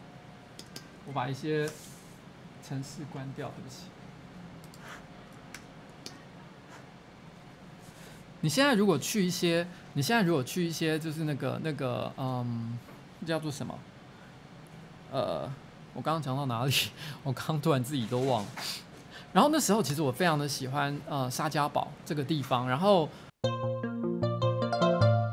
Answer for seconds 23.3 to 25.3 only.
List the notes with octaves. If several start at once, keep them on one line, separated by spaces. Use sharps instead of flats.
A#2 C5
A#2
A#3
F3
A#2 D5
A#2 C5
A#3 D5
F5
F3 C5 E5
A2 D5 F5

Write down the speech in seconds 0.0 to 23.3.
我把一些城市关掉，对不起。你现在如果去一些，你现在如果去一些，就是那个那个嗯。叫做什么？呃，我刚刚讲到哪里？我刚突然自己都忘了。然后那时候其实我非常的喜欢呃沙家堡这个地方，然后。